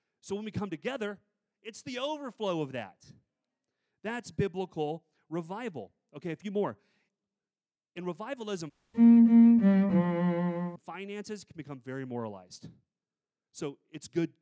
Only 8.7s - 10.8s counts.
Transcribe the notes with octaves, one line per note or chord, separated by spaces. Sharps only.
A#3
A#3
G3
F3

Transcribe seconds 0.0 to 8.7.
So when we come together, it's the overflow of that. That's biblical revival. Okay, a few more in revivalism,